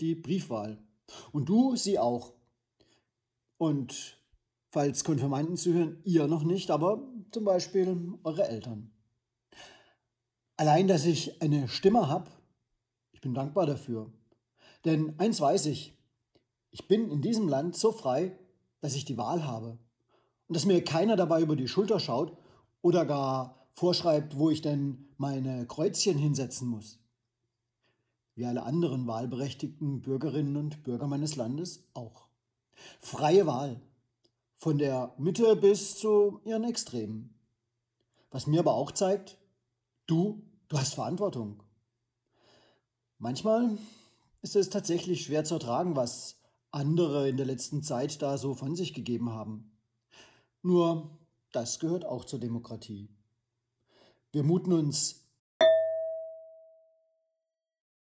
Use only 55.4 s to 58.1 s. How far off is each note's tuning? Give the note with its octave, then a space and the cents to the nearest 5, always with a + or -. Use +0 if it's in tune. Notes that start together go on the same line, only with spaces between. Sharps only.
E5 -35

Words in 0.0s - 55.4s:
die Briefwahl. Und du sie auch. Und falls Konfirmanden zuhören, ihr noch nicht, aber zum Beispiel eure Eltern. Allein, dass ich eine Stimme habe, ich bin dankbar dafür. Denn eins weiß ich, ich bin in diesem Land so frei, dass ich die Wahl habe und dass mir keiner dabei über die Schulter schaut oder gar vorschreibt, wo ich denn meine Kreuzchen hinsetzen muss. Wie alle anderen wahlberechtigten Bürgerinnen und Bürger meines Landes auch. Freie Wahl. Von der Mitte bis zu ihren Extremen. Was mir aber auch zeigt, du, du hast Verantwortung. Manchmal ist es tatsächlich schwer zu ertragen, was andere in der letzten Zeit da so von sich gegeben haben. Nur das gehört auch zur Demokratie. Wir muten uns